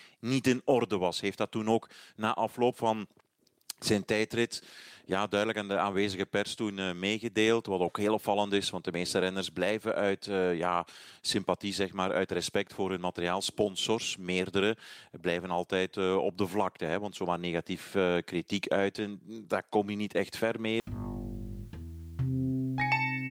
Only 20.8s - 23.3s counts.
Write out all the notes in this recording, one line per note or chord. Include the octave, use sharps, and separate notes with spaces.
G1 A2
E2
C3
D#4 G#5 A#6 C#7
A5 C#7 E7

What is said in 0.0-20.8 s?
niet in orde was. Heeft dat toen ook na afloop van zijn tijdrit ja, duidelijk aan de aanwezige pers toen meegedeeld. Wat ook heel opvallend is, want de meeste renners blijven uit ja, sympathie, zeg maar, uit respect voor hun materiaalsponsors, meerdere, blijven altijd op de vlakte. Hè, want zomaar negatief kritiek uiten, daar kom je niet echt ver mee.